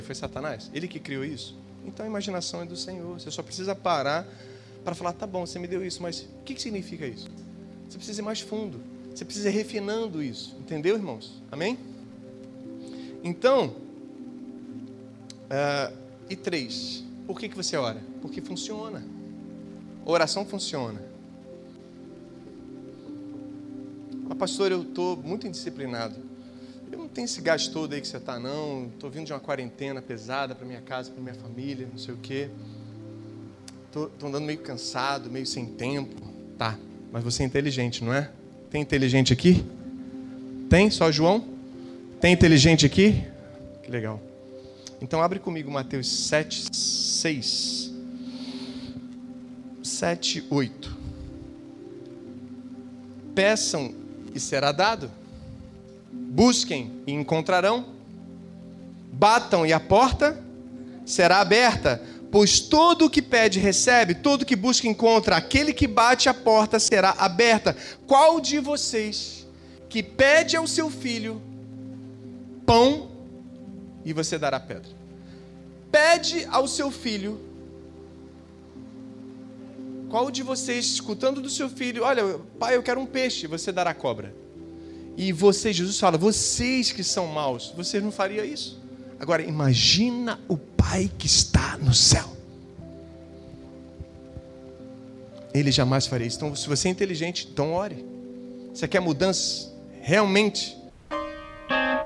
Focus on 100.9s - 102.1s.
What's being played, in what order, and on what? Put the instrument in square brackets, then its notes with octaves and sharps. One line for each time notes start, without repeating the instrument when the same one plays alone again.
[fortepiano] D#4 D5 C6
[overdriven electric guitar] C4 [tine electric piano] C#5 D#5 A5 [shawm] G#5